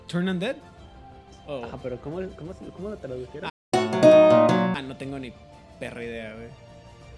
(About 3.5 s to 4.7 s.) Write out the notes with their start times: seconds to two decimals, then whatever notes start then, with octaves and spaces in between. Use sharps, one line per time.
3.73 A2 F#4
3.93 F#3
4.03 D#4
4.11 A2
4.30 A#2
4.49 F#3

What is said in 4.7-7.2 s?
Ah, no tengo ni perra idea, güey.